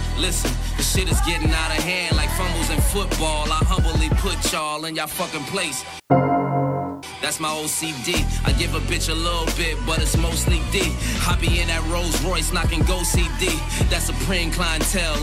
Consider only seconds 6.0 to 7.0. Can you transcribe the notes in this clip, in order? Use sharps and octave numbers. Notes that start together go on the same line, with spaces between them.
F#1 C4 F5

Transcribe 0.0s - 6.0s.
Listen, the shit is getting out of hand like fumbles in football. I humbly put y'all in y'all fucking place.